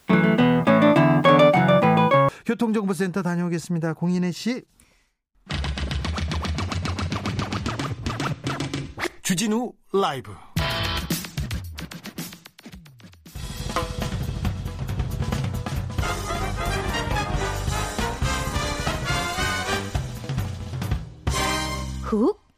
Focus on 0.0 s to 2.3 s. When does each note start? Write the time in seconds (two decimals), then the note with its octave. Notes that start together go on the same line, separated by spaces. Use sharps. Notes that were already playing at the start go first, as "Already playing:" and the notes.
0.09 F#2 E3 A3
0.24 A3
0.38 E2 B2 B3
0.67 A2 E3 C#4
0.82 D4
0.96 E2 D3 E4
1.24 E2 D3 C#5
1.39 D5
1.53 F#2 C#3 E3 F#5
1.68 D5
1.82 A2 E3 B4
1.97 B4
2.11 C#3 C#5